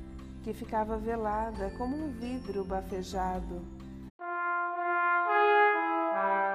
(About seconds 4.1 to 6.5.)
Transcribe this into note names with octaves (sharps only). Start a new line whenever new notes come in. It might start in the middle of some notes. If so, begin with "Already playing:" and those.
F4
F4
G#4
E4
G3